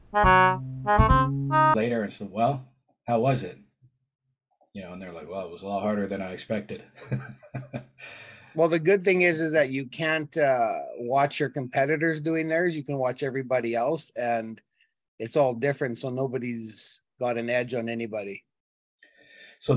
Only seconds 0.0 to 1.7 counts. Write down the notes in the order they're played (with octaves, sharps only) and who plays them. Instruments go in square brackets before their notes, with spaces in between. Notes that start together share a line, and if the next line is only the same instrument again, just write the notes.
[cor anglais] G#3
[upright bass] C3 [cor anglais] F#3
[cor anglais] G#3
[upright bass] C3 [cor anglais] A3
[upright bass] C#3 [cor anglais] C4
[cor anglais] D#4